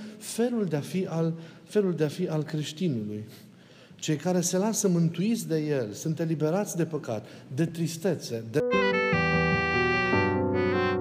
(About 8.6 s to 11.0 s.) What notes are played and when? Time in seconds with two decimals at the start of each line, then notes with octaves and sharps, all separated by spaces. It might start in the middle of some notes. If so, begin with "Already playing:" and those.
Already playing: B3
8.72 G3 C5
8.82 B4
8.92 G3 A4
9.12 E2 G4
9.33 E2
9.52 E2
9.73 B2
9.94 F#3
10.13 G2
10.34 C4
10.54 F#3 B3
10.73 C4 F#4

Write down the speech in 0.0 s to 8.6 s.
felul de a fi al, felul de a fi al creștinului. Cei care se lasă mântuiți de El sunt eliberați de păcat, de tristețe, de